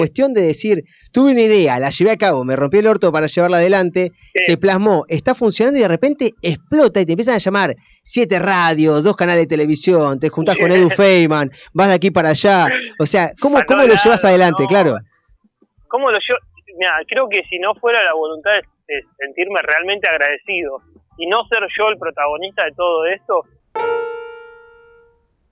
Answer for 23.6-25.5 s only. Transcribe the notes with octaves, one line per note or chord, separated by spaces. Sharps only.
A4 A#4